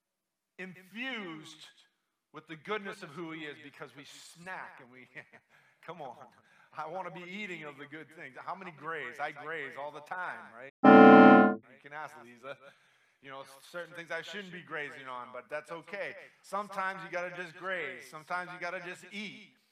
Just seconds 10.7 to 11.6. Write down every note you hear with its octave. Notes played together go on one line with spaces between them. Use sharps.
A2 D3 G#3 B3 C4 F4